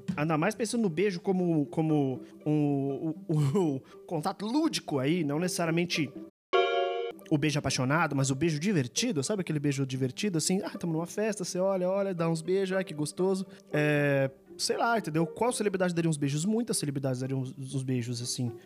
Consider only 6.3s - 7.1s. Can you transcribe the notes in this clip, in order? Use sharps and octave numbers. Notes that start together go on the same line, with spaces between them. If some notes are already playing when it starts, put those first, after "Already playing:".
F#4 G4 A#4 C#5 F5